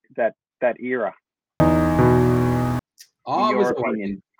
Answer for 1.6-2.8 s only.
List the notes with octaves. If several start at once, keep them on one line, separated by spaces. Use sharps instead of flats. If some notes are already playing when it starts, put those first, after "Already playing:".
Already playing: E2 D#4
B2